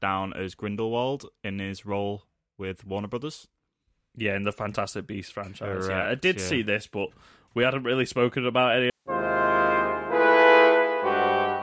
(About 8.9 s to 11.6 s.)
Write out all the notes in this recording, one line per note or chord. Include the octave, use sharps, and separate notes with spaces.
D#2 C3 G#3 E4 F4 C5
A3 E4 F4 G#4 B4
G2 G#3 F#4 G4 C5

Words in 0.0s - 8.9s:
down as Grindelwald in his role with Warner Brothers. Yeah, in the Fantastic Beasts franchise. yeah, I did yeah. see this, but we hadn't really spoken about any